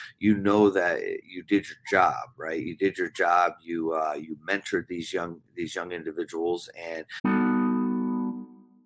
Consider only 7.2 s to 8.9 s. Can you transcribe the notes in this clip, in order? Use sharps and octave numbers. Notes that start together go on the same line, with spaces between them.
G3 B3 D#4 F#4 A4